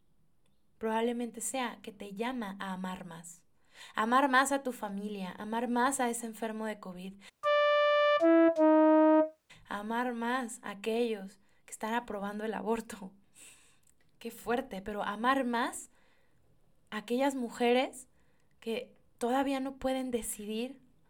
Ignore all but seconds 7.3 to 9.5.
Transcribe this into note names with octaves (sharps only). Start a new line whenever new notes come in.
D5
E4
D#4